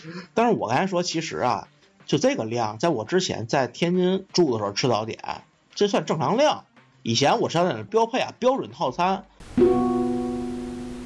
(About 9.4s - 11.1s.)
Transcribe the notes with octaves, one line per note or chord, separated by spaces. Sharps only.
B3 F4 F#4